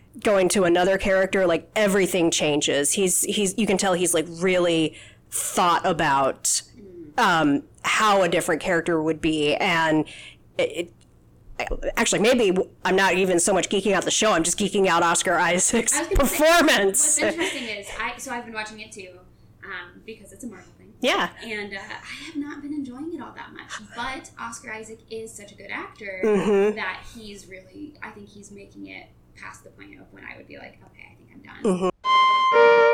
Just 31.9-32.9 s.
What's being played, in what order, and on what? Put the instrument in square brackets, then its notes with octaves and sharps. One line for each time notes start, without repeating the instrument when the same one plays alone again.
[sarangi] C6
[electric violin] A#4 [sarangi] D5